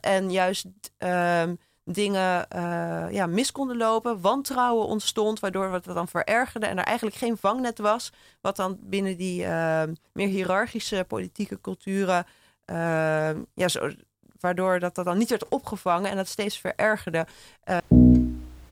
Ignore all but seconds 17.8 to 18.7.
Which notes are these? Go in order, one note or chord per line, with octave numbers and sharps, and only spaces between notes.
B1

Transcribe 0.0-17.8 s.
En juist uh, dingen uh, ja, mis konden lopen. Wantrouwen ontstond, waardoor het dan verergerde. En er eigenlijk geen vangnet was. Wat dan binnen die uh, meer hiërarchische politieke culturen. Ehm, ja, zo, waardoor dat, dat dan niet werd opgevangen en dat steeds verergerde.